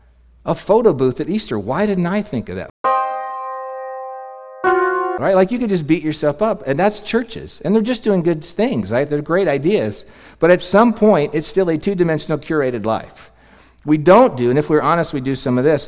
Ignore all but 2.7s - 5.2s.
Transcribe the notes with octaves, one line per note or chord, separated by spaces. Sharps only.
C5 D#5 G5
F4 F#4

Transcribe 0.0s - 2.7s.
A photo booth at Easter. Why didn't I think of that?